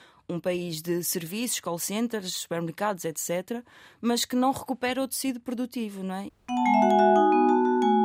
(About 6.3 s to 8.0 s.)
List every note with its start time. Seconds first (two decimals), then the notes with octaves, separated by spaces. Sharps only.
6.49 B3 F#5
6.57 A5
6.66 G#3 G#5
6.74 E5
6.82 F#4 F#5
6.90 G#5
6.99 F#4 E5
7.16 D#4 G#5
7.32 B3
7.49 F#4 A5
7.65 F#4
7.82 A3 G#5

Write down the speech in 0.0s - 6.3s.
um país de serviços, call centers, supermercados, etc., mas que não recupera o tecido produtivo, não é?